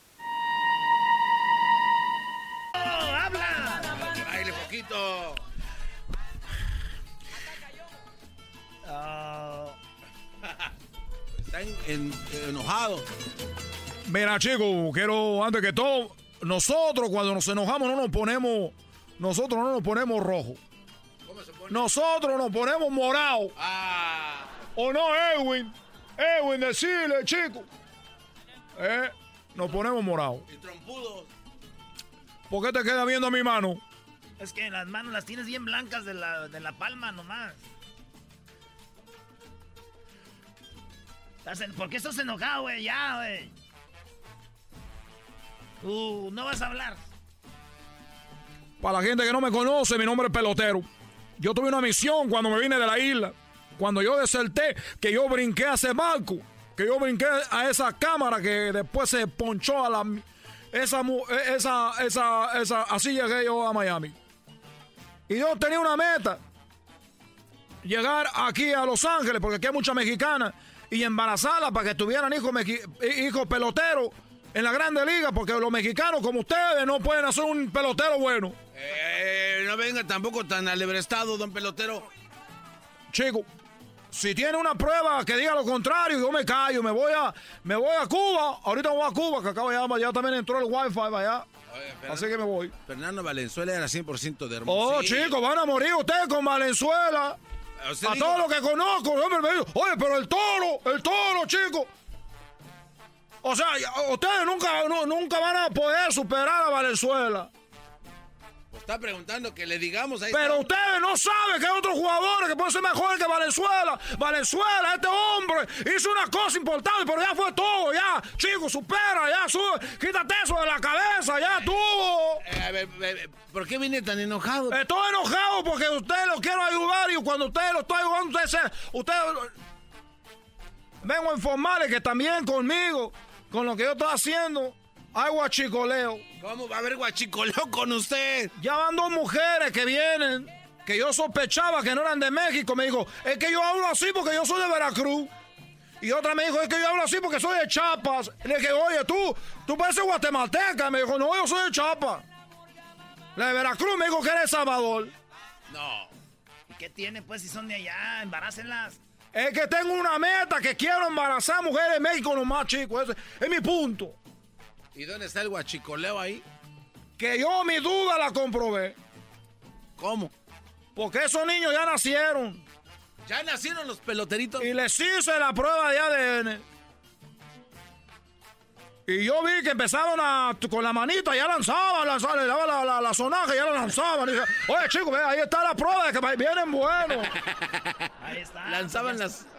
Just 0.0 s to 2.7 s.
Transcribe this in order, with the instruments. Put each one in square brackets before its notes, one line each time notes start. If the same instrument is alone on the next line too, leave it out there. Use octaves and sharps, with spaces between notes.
[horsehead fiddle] A#5 B5